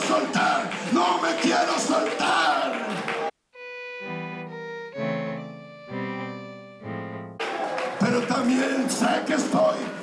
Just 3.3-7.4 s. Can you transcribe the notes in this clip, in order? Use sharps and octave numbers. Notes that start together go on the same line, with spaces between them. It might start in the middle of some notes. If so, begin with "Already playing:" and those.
B4
E3 G3 B3
A#4
C#3 E3 A3 C4 C#5
D5
B2 G3 C4
A2 F3 G#3 C4